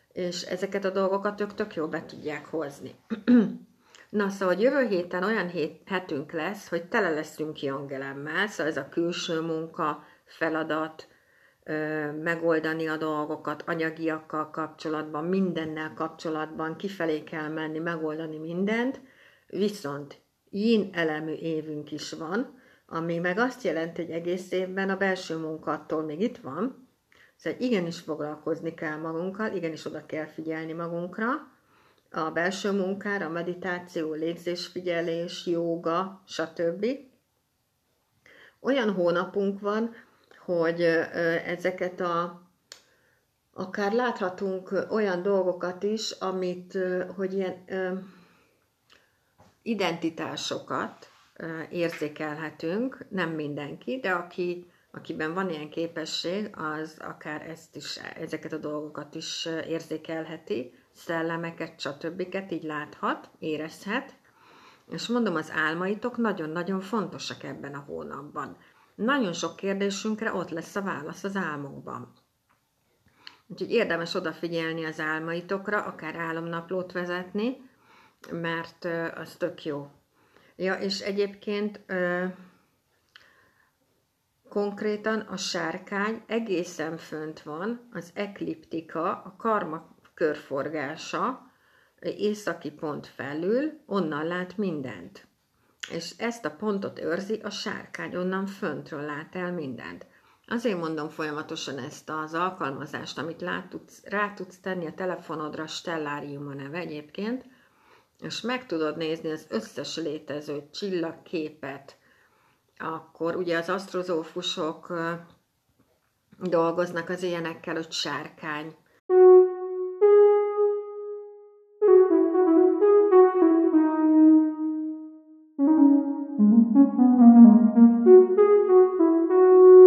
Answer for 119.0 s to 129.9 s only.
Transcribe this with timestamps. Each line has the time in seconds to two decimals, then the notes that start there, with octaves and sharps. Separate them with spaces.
119.09 F#4
120.01 G#4
121.81 G#4
121.88 F#4
122.10 E4
122.33 F#4
122.46 E4
122.57 F#4
122.81 G#4
123.11 F#4
123.35 F#4
123.42 E4
123.72 D#4
125.58 C#4
125.67 D#4
125.78 C#4
126.38 G#3
126.52 A#3
126.75 C#4
126.98 B3
127.17 B3
127.21 A#3
127.34 A#3
127.45 G#3
127.75 A#3
128.06 F#4
128.37 G#4
128.68 F#4
128.99 E4
129.29 F#4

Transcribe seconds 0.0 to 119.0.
és ezeket a dolgokat ők tök jól be tudják hozni. Na, szóval jövő héten olyan hét, hetünk lesz, hogy tele leszünk kiangelemmel, szóval ez a külső munka, feladat, megoldani a dolgokat anyagiakkal kapcsolatban, mindennel kapcsolatban, kifelé kell menni, megoldani mindent, viszont yin elemű évünk is van, ami meg azt jelenti, hogy egész évben a belső munkattól még itt van, szóval igenis foglalkozni kell magunkkal, igenis oda kell figyelni magunkra, a belső munkára, meditáció, légzésfigyelés, jóga, stb. Olyan hónapunk van, hogy ezeket a akár láthatunk olyan dolgokat is, amit, hogy ilyen identitásokat érzékelhetünk, nem mindenki, de aki, akiben van ilyen képesség, az akár ezt is, ezeket a dolgokat is érzékelheti, szellemeket, stb. így láthat, érezhet. És mondom, az álmaitok nagyon-nagyon fontosak ebben a hónapban. Nagyon sok kérdésünkre ott lesz a válasz az álmokban. Úgyhogy érdemes odafigyelni az álmaitokra, akár álomnaplót vezetni, mert az tök jó. Ja, és egyébként konkrétan a sárkány egészen fönt van, az ekliptika, a karma körforgása, északi pont felül, onnan lát mindent. És ezt a pontot őrzi a sárkány, onnan föntről lát el mindent. Azért mondom folyamatosan ezt az alkalmazást, amit rá tudsz, rá tudsz tenni a telefonodra, Stellárium a neve egyébként, és meg tudod nézni az összes létező csillagképet, akkor ugye az asztrozófusok dolgoznak az ilyenekkel, hogy sárkány